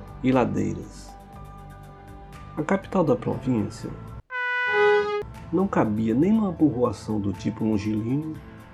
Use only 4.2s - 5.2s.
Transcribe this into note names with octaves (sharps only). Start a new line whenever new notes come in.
B4
G#4